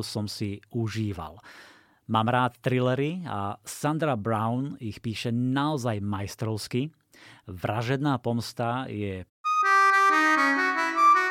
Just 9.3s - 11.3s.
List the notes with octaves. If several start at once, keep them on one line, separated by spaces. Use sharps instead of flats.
D#6
G4
G4
D#4
C#4
F#4
E4
D6
F#4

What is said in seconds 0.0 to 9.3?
som si užíval. Mám rád thrillery a Sandra Brown ich píše naozaj majstrovsky. Vražedná pomsta je